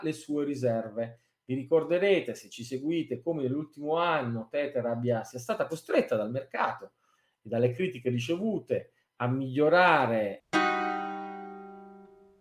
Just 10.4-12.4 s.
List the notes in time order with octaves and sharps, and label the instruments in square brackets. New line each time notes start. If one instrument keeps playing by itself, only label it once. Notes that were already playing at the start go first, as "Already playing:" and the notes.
[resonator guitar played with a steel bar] G3 D#4 F#4